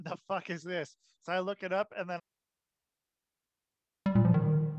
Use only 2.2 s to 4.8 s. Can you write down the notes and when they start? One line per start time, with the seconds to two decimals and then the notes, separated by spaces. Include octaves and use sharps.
4.06 G3
4.15 A#2
4.25 F3
4.34 D#3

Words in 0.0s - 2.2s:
the fuck is this? So I look it up and then